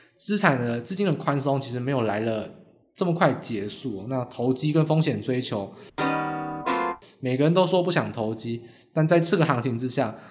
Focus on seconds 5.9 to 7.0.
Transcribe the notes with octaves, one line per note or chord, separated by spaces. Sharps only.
D#3 G3 B3 C#4 B4
F#3 A3 A#3 C4 F4 B4